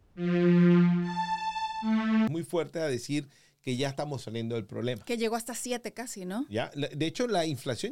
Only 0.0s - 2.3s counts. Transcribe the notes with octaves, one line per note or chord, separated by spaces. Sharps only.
F3
A5
A3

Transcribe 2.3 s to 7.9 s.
muy fuertes a decir que ya estamos saliendo del problema. Que llegó hasta 7 casi, ¿no? Ya, de hecho, la inflación